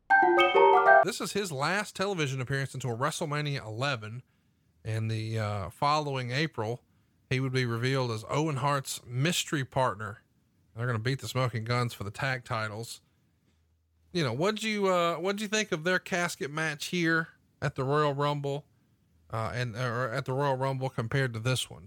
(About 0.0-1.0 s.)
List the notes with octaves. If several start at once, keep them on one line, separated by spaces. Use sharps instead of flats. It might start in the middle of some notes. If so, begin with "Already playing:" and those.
G5 A5 G6
F4 F#5
C#5 D#6 C#7 E7 G7
G4 A#4 C#5 A5 A#5
F#5 D6 F6
E5 F5 G5 G6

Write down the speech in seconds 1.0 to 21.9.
This is his last television appearance until WrestleMania 11. And the uh, following April, he would be revealed as Owen Hart's mystery partner. They're going to beat the Smoking Guns for the tag titles. You know, what'd you uh, what'd you think of their casket match here at the Royal Rumble, uh, and or at the Royal Rumble compared to this one?